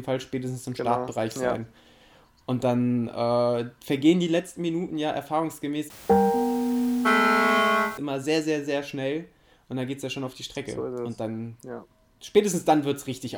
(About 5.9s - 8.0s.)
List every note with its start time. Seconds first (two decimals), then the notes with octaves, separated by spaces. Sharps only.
6.09 G3 A#4 G5
6.34 B3
7.06 G#3 A3